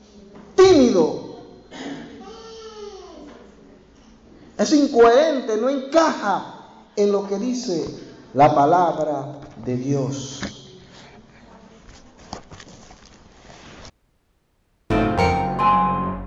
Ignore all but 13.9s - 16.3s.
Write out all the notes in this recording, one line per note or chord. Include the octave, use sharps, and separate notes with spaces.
F#1 A2 C4 D#4 F4 A4
F2 A#4 G5 C#7
G2 C4 G#5 C6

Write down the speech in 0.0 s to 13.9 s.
tímido. Es incoherente, no encaja en lo que dice la palabra de Dios.